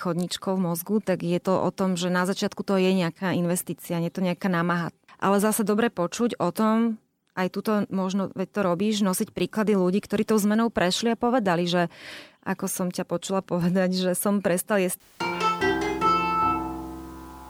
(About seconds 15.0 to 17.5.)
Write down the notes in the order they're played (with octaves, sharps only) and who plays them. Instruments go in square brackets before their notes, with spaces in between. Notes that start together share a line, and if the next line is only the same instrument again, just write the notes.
[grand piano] F3 [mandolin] A#4
[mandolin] A4
[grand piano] C2 [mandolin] G4
[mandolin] G#4
[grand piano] F3 [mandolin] A4
[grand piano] C2